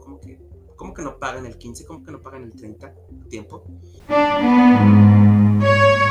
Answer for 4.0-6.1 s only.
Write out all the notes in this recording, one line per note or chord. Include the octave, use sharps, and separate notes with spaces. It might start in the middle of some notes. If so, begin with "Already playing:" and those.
D4
B3
G#2
C#5